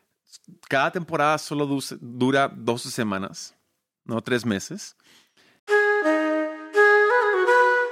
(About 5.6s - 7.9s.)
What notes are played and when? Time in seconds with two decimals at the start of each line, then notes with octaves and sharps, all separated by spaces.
5.69 G#4
6.04 D#4
6.75 G#4
7.10 B4
7.22 G#4
7.34 F#4
7.46 B4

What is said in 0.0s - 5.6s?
cada temporada solo du- dura 12 semanas, no tres meses.